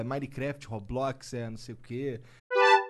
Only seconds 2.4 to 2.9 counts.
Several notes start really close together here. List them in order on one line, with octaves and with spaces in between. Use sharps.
B4 G4 A5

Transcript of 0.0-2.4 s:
Minecraft, Roblox, é não sei o quê.